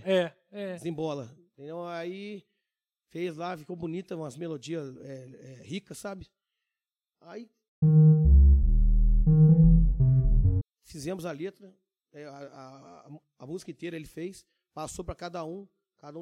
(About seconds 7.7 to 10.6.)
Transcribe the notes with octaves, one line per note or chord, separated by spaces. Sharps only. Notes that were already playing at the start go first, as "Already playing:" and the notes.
D#3
C#2
D#1
D#3
E3
F1
C3
D#1
F#2